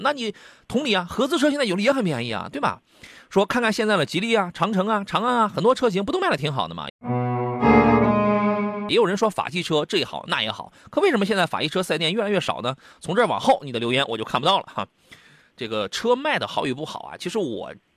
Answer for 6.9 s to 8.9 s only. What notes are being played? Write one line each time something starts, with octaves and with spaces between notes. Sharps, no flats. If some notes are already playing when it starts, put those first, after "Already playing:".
B2
D2 A#2 D3 A#3 G#4
G#3